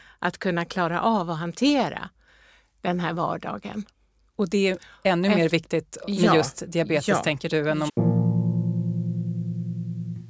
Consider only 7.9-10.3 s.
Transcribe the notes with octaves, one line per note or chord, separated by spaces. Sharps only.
A#2 E3 F3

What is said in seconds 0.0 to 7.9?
att kunna klara av att hantera den här vardagen. Och det är ännu mer viktigt med ja, just diabetes ja, tänker du än om